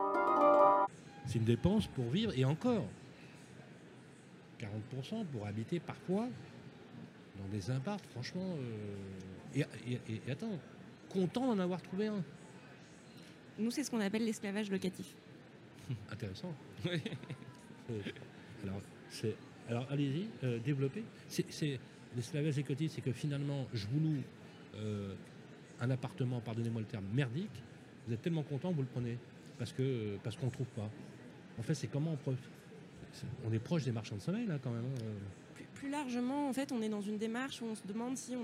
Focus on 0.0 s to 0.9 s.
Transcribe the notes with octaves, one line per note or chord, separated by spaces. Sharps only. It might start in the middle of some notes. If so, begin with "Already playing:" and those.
Already playing: G3 D4 D#5
F4 F5
D#5
D4 D5
D#5
G3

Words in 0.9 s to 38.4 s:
C'est une dépense pour vivre et encore 40% pour habiter parfois dans des imparts, franchement. euh, Et, et- et- et attends, content d'en avoir trouvé un. Nous, c'est ce qu'on appelle l'esclavage locatif. Intéressant. Oui. C'est- Alors, c'est, alors allez-y, euh, développez. C'est, c'est, l'esclavage écotique, c'est que finalement, je vous loue euh, un appartement, pardonnez-moi le terme, merdique. Vous êtes tellement content, vous le prenez. Parce, que, parce qu'on ne trouve pas. En fait, c'est comment on, prof- on est proche des marchands de sommeil, là, quand même. hein, euh. Plus, largement, en fait, on est dans une démarche où on se demande si on